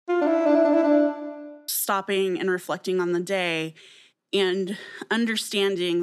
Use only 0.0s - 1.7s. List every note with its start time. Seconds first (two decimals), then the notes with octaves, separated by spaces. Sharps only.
0.08 F4
0.21 D4
0.27 E4
0.46 D4
0.56 E4
0.65 D4
0.73 E4
0.83 D4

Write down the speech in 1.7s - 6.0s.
stopping and reflecting on the day and understanding